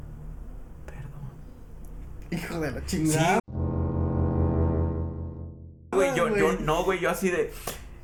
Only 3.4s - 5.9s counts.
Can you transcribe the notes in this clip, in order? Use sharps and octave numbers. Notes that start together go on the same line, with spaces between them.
F1 E2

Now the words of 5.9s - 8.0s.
güey, yo, yo, no, güey, yo así de.